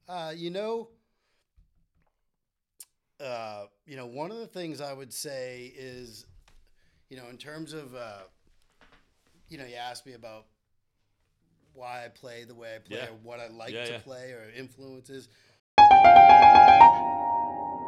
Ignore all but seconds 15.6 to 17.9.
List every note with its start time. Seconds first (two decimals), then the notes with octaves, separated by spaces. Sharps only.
15.78 G#5
15.91 G5
16.04 F5
16.16 G5
16.29 G#5
16.42 G#5
16.55 G#5
16.68 G5
16.81 A#5